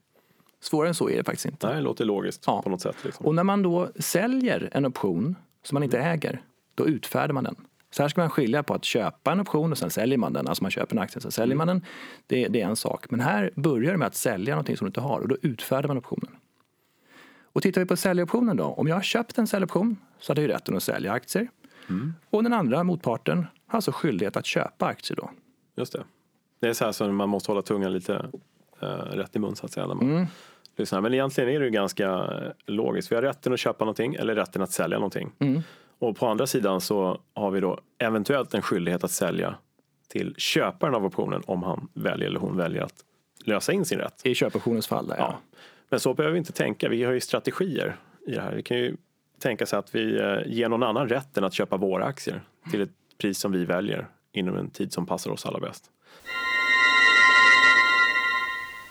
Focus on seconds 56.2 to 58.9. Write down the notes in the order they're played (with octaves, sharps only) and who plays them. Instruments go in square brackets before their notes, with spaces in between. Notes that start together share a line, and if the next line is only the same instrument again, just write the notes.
[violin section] C6 F6 A#6 B6